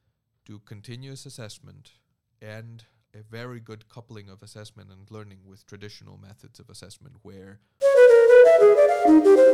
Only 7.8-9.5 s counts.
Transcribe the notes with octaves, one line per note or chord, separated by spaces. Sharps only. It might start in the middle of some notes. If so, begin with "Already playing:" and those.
C#5
B4
A#4
B4
E5
G#4
D5
F5
D#4
G4
C5